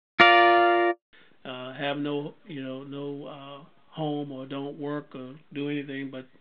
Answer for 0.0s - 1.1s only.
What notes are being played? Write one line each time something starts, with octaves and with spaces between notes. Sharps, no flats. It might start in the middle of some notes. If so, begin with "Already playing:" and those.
F4 A#4 D5 F5